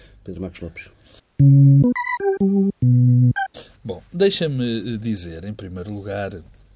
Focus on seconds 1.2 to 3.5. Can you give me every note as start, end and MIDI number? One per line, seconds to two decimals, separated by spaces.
1.39 1.82 49
1.84 1.92 59
1.96 2.17 83
2.20 2.37 67
2.40 2.70 55
2.82 3.31 47
3.36 3.46 79